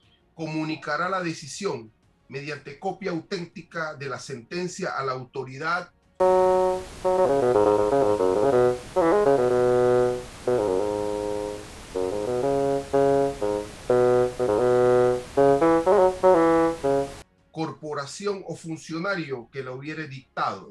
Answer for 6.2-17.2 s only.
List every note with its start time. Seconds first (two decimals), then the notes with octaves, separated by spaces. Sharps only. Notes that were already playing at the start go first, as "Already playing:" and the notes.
Already playing: F#3
7.05 F#3
7.18 F#3
7.25 B2
7.29 C#3
7.42 B2
7.55 G#2
7.66 G#2
7.78 G#2
7.91 C#3
8.02 G#2
8.19 F#2
8.35 G#2
8.44 C#3
8.52 B2
8.96 F#3
9.01 E3
9.13 G#3
9.26 C#3
9.38 B2
9.50 B2
10.47 B2
10.58 G#2
10.68 F#2
10.79 G#2
11.95 F#2
12.11 G#2
12.27 B2
12.43 C#3
12.93 C#3
13.41 G#2
13.90 B2
14.39 B2
14.48 G#2
14.58 B2
15.37 C#3
15.61 E3
15.86 F#3
15.92 G#3
15.99 F#3
16.23 F#3
16.34 E3
16.83 C#3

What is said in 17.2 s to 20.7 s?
corporación o funcionario que la hubiere dictado,